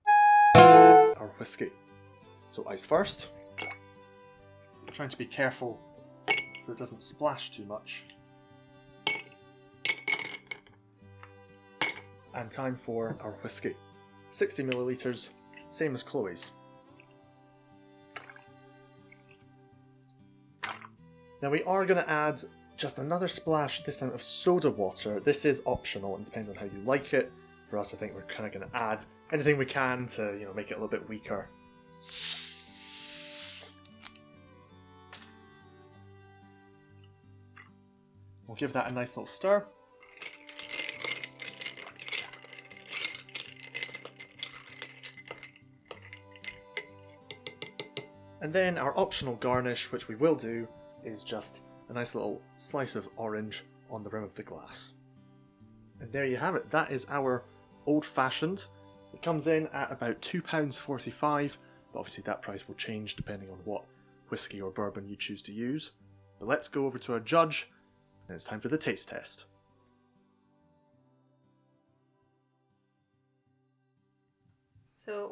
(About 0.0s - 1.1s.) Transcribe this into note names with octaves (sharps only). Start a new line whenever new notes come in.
G#5
E3 F4 F#5
A4